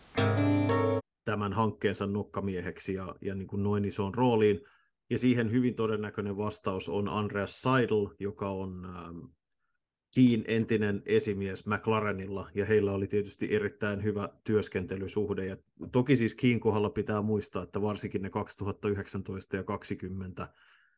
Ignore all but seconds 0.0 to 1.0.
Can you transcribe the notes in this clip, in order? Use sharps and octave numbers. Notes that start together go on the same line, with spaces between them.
G#2 C3 C4 E4 A#4
D4
A4 A#4 C#5